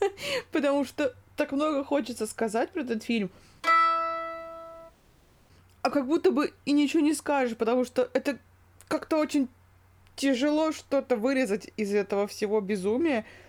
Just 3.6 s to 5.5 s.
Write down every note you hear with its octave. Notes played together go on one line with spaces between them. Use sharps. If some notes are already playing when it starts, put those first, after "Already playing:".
E4 E5